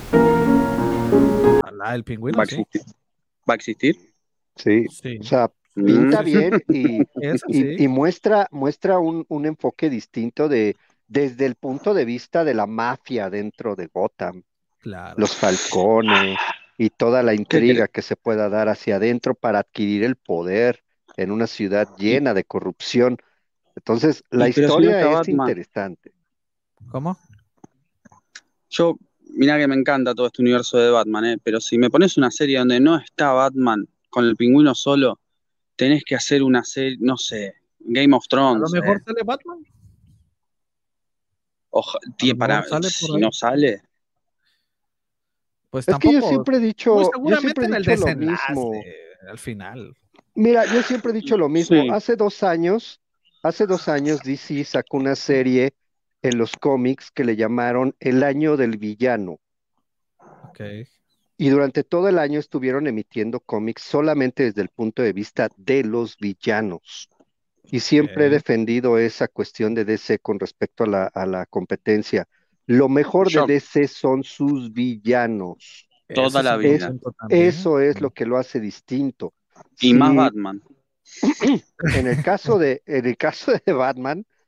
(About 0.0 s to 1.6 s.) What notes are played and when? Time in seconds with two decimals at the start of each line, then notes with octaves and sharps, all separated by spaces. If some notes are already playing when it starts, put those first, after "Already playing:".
0.13 E3 A#3 A#4
0.45 A#3 C#4
0.78 A#2
1.12 G#3 C#4
1.44 A#2 G#4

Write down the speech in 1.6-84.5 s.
La del pingüino. ¿Va a existir? ¿Va a existir? Sí. O sea, pinta mm. bien y, muestra, muestra un, un, enfoque distinto de desde el punto de vista de la mafia dentro de Gotham. Claro. Los falcones y toda la intriga que se pueda dar hacia adentro para adquirir el poder en una ciudad llena de corrupción. Entonces, la historia es interesante. ¿Cómo? Yo, mira que me encanta todo este universo de Batman, ¿eh? pero si me pones una serie donde no está Batman con el pingüino solo, tenés que hacer una serie, no sé, Game of Thrones. A lo mejor ¿eh? sale Batman. Oja, para, si no sale, pues es que yo siempre he dicho, yo siempre he dicho lo mismo. Al final. Mira, yo siempre he dicho lo mismo. Hace dos años, hace dos años DC sacó una serie en los cómics que le llamaron El año del villano. Y durante todo el año estuvieron emitiendo cómics solamente desde el punto de vista de los villanos. Y siempre he defendido esa cuestión de DC con respecto a la, competencia. Lo mejor de DC son sus villanos. Toda la vida. Eso es lo que lo hace distinto. Y más Batman. En el caso de, en el caso de Batman,